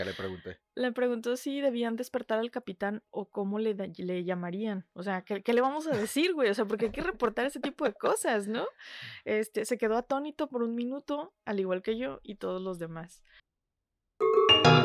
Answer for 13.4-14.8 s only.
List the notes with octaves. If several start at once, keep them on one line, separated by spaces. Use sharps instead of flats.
G4 A4
G4 G#4 A#4
D#4 D#5 F7
B2 D#3 F5 G#5 D6 E6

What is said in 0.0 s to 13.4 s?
Le pregunté. le preguntó si debían despertar al capitán o cómo le, le llamarían. O sea, ¿qué, qué le vamos a decir, güey? O sea, porque hay que reportar ese tipo de cosas, ¿no? Este, se quedó atónito por un minuto, al igual que yo y todos los demás.